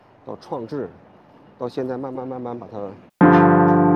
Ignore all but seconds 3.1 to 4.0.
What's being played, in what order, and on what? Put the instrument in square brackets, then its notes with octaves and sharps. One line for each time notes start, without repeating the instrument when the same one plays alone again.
[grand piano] G2 D3 F3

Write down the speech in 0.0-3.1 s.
到创制，到现在慢慢慢慢把它